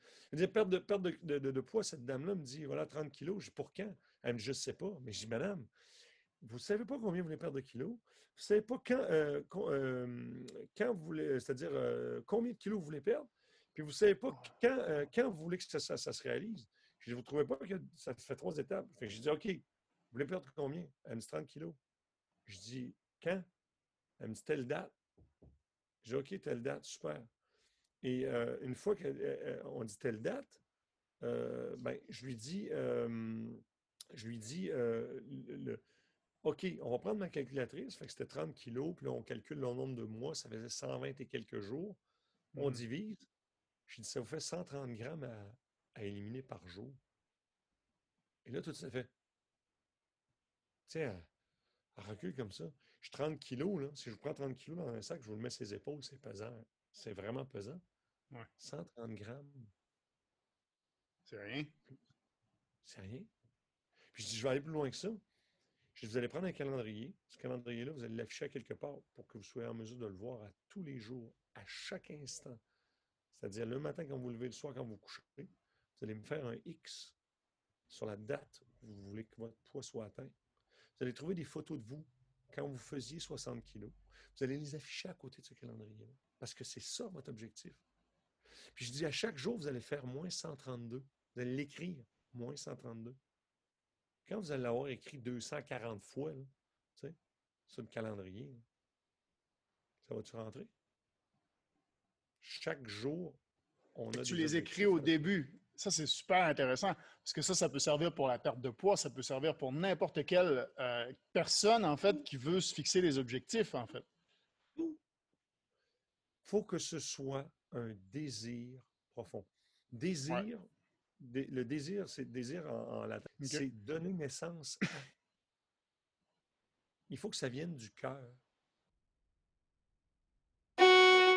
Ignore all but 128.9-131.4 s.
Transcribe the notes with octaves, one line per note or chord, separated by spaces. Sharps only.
F#4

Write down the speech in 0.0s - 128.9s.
Je dis, perte, de, perte de, poids, cette dame-là me dit voilà, 30 kilos. Je dis pour quand? Elle me dit je ne sais pas. Mais je dis, madame, vous ne savez pas combien vous voulez perdre de kilos? Vous ne savez pas quand, euh, euh, quand, vous voulez, c'est-à-dire euh, combien de kilos vous voulez perdre? Puis vous ne savez pas quand, quand vous voulez que ça, se réalise. Je dis, vous ne trouvez pas que ça fait trois étapes? Fait je dis, OK, vous voulez perdre combien? Elle me dit 30 kilos. Je dis, quand? Elle me dit telle date. Je dis, OK, telle date, super. Et une fois qu'on dit telle date, ben, je lui dis, je lui dis le, OK, on va prendre ma calculatrice, fait que c'était 30 kilos, puis là, on calcule le nombre de mois, ça faisait 120 et quelques jours. On mmh. divise. Je dis, ça vous fait 130 grammes à, éliminer par jour. Et là, tout ça fait. Tiens, recule comme ça. Je suis 30 kilos, là. Si je prends 30 kilos dans un sac, je vous le mets ses épaules, c'est pesant. C'est vraiment pesant. 130 grammes. C'est rien. C'est rien. Puis je dis, je vais aller plus loin que ça. Je vous allez prendre un calendrier. Ce calendrier-là, vous allez l'afficher à quelque part pour que vous soyez en mesure de le voir à tous les jours, à chaque instant. C'est-à-dire le matin quand vous vous levez, le soir quand vous vous couchez, vous allez me faire un X sur la date où vous voulez que votre poids soit atteint. Vous allez trouver des photos de vous quand vous faisiez 60 kilos. Vous allez les afficher à côté de ce calendrier-là. Parce que c'est ça votre objectif. Puis je dis à chaque jour, vous allez faire moins 132. Vous allez l'écrire, moins 132 Quand vous allez l'avoir écrit 240 fois, là, tu sais, sur le calendrier, ça va-tu rentrer? Chaque jour, on a. Tu les écris au début. Ça, c'est super intéressant parce que ça, ça peut servir pour la perte de poids, ça peut servir pour n'importe quelle euh, personne, en fait, qui veut se fixer des objectifs, en fait. Il faut que ce soit un désir profond. Désir, le désir, c'est désir en, latin, c'est donner naissance à. Il faut que ça vienne du cœur.